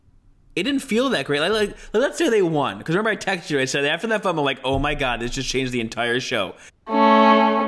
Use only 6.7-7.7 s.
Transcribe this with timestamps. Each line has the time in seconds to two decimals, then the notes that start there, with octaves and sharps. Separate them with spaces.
6.91 A3 C#4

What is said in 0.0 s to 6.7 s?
it didn't feel that great. Like, like let's say they won, because remember I texted you. I said after that I'm like, oh my god, this just changed the entire show.